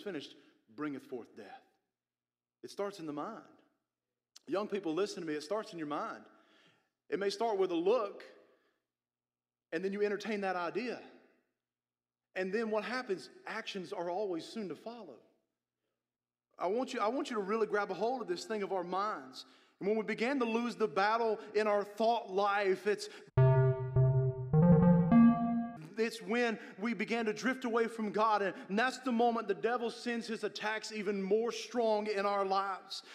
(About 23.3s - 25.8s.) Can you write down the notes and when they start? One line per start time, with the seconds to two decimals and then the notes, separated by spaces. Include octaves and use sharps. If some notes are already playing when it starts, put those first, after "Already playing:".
23.37 C3
23.96 C3
24.53 D#3
24.62 F3
24.72 D#3
24.82 F3
25.11 A#3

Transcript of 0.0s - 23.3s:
finished, bringeth forth death. It starts in the mind. Young people, listen to me. It starts in your mind. It may start with a look, and then you entertain that idea. And then what happens? Actions are always soon to follow. I want you, I want you to really grab a hold of this thing of our minds. And when we began to lose the battle in our thought life, it's,